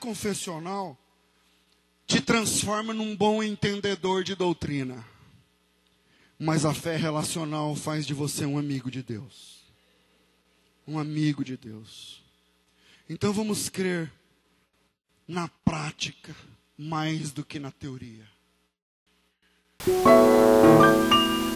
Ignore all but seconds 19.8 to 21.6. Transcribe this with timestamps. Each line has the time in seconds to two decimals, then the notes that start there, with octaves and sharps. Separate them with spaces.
19.87 F#4
20.05 A2 B3 E5 C#6
20.63 A#2 D#3 E4
20.80 A3 D6 G6
21.11 D6 F7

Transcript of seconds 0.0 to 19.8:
confessional te transforma num bom entendedor de doutrina. Mas a fé relacional faz de você um amigo de Deus. Um amigo de Deus. Então vamos crer na prática mais do que na teoria.